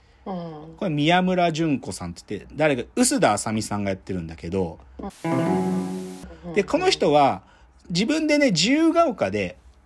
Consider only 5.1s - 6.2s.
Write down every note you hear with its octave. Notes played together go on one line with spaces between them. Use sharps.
E3
C3
E3
F#2